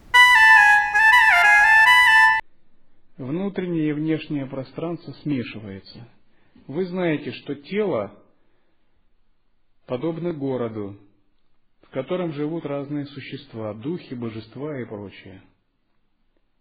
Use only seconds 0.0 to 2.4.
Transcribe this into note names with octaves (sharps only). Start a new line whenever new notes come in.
B5
A5
G#5
G#5
A5
B5
A5
F5
G#5
A5
B5
A5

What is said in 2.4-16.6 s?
Внутреннее и внешнее пространство смешивается– Вы знаете, что тело подобно городу, в котором живут разные существа, духи, божества и прочее.